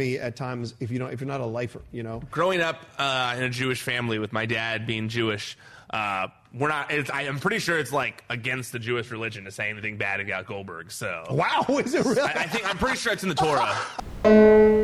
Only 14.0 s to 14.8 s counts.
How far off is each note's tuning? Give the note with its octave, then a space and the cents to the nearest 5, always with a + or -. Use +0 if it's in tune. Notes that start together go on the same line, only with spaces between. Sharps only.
A3 -45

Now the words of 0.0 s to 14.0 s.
me at times. If you don't, if you're not a lifer, you know. growing up uh, in a Jewish family with my dad being Jewish, uh, we're not. It's, I, I'm pretty sure it's like against the Jewish religion to say anything bad about Goldberg. So Wow, is it really? I, I think I'm pretty sure it's in the Torah.